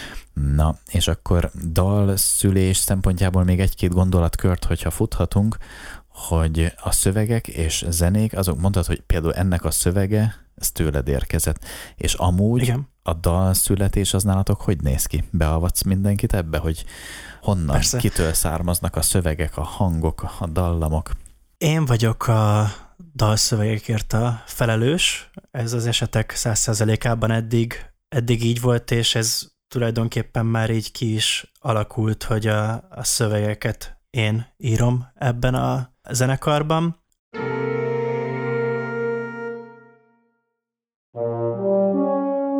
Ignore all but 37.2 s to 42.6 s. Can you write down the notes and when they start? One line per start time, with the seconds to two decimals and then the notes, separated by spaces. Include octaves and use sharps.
37.34 C3 A#3 A4 A#4
41.15 A#2
41.54 G3
41.94 C#4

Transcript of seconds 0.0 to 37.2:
Na, és akkor dal szülés szempontjából még egy-két gondolatkört, hogyha futhatunk, hogy a szövegek és zenék, azok mondtad, hogy például ennek a szövege, ez tőled érkezett, és amúgy Igen. a dal születés az nálatok hogy néz ki? Beavatsz mindenkit ebbe, hogy honnan, Persze. kitől származnak a szövegek, a hangok, a dallamok? Én vagyok a dalszövegekért a felelős, ez az esetek száz százalékában eddig, eddig így volt, és ez tulajdonképpen már így ki is alakult, hogy a, a szövegeket én írom ebben a zenekarban.